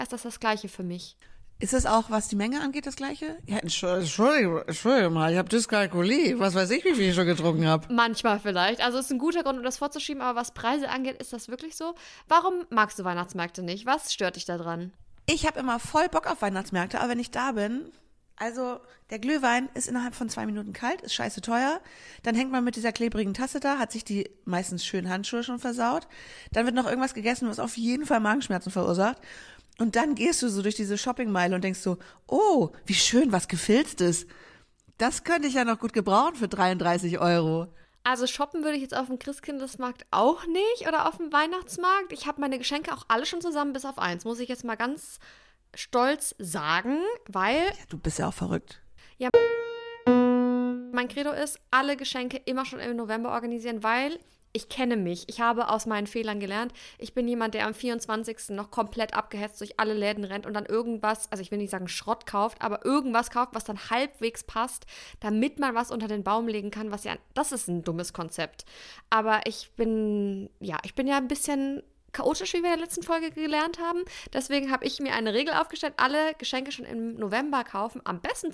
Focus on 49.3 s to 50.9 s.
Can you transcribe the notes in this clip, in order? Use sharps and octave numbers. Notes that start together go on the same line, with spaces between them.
A#4
B3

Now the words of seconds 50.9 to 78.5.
mein Credo ist, alle Geschenke immer schon im November organisieren, weil ich kenne mich. Ich habe aus meinen Fehlern gelernt. Ich bin jemand, der am 24. noch komplett abgehetzt durch alle Läden rennt und dann irgendwas, also ich will nicht sagen Schrott kauft, aber irgendwas kauft, was dann halbwegs passt, damit man was unter den Baum legen kann, was ja, das ist ein dummes Konzept. Aber ich bin, ja, ich bin ja ein bisschen chaotisch, wie wir in der letzten Folge gelernt haben. Deswegen habe ich mir eine Regel aufgestellt, alle Geschenke schon im November kaufen, am besten